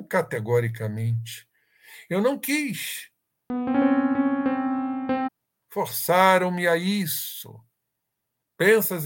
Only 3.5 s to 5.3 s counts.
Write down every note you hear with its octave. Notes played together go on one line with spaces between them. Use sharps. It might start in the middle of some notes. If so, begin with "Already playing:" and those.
Already playing: B3
C4
C#4
C4
C#4
C4
C4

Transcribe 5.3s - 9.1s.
Forçaram-me a isso. Pensas